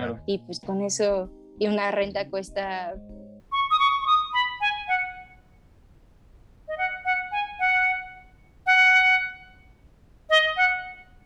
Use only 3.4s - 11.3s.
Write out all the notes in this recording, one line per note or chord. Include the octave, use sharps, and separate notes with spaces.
C#6
D#6
C#6
C#6
D#6
B5
G#5
F#5
D#5
F#5
F#5
G#5
F#5
F#5
D#5
F#5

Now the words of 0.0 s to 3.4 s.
Y pues con eso, y una renta cuesta